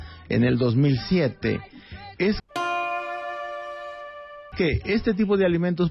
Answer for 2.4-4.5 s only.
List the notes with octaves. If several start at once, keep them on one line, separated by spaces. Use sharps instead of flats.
F4 D5